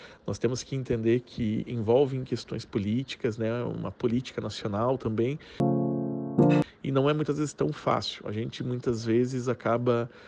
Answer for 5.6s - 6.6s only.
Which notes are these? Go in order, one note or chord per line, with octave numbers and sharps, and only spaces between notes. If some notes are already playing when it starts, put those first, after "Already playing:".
Already playing: C#3 F3 A3
D3 F3 A#3 D4 F4